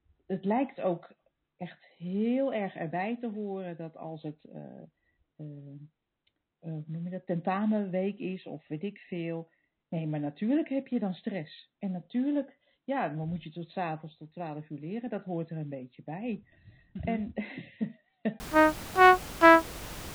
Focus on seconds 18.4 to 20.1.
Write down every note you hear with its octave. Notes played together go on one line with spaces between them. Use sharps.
D#4
F#4
E4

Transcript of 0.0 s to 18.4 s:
het lijkt ook echt heel erg erbij te horen dat als het uh, uh, hoe noem je dat, tentamenweek is of weet ik veel. Nee, maar natuurlijk heb je dan stress. En natuurlijk, ja, dan moet je tot s'avonds tot 12 uur leren. Dat hoort er een beetje bij. Mm-hmm. En